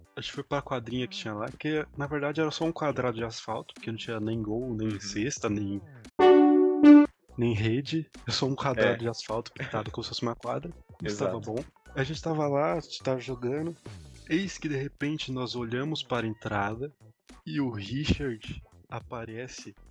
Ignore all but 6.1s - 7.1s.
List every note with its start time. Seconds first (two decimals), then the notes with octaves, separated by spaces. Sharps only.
6.19 D4 F#4
6.83 D4